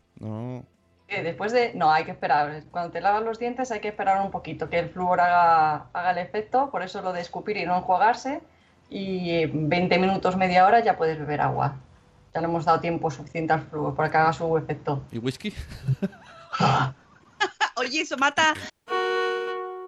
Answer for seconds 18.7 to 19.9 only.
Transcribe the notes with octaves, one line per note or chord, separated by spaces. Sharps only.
F#4 A#4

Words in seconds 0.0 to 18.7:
No. después de... No, hay que esperar. Cuando te lavas los dientes hay que esperar un poquito, que el flúor haga, haga el efecto, por eso lo de escupir y no enjuagarse. Y 20 minutos, media hora ya puedes beber agua. Ya le hemos dado tiempo suficiente al flúor para que haga su efecto. ¿Y whisky? Oye, eso mata.